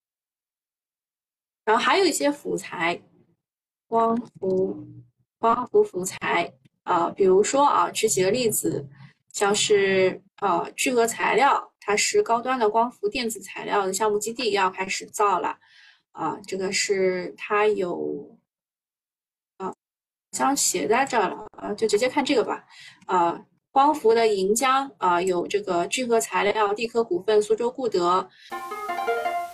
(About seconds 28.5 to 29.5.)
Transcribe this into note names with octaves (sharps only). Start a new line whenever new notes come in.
F4 G5
G#4
F4 F5
G5
A#4 F5
D#5
F4 F5